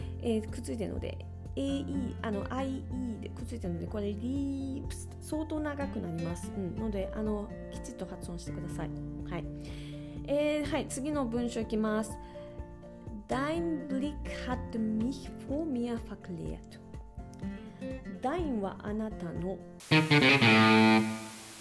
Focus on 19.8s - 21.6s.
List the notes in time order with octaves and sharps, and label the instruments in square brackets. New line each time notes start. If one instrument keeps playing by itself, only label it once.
[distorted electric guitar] D#3
D3
C3
C#3
A#2
A2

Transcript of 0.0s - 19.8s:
えー、くっついてるので AE あの IE でくっついてるのでこれリープス相当長くなります、うん、のであのきちっと発音してください。はい、えー、はい。次の文章いきます。Dein Blick hat mich vor mir verklärt Dein はあなたの